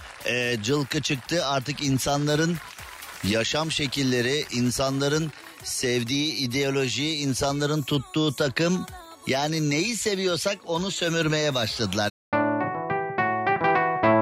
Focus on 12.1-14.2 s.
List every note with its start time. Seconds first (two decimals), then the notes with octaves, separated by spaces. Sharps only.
12.33 A2 D4
12.60 F#4
12.75 E3
12.90 G4
13.18 A2 F#4
13.47 G4
13.61 E3 G4
13.75 F#4
14.03 A2 E4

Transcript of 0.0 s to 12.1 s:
e, cılkı çıktı. Artık insanların yaşam şekilleri, insanların sevdiği ideoloji, insanların tuttuğu takım yani neyi seviyorsak onu sömürmeye başladılar.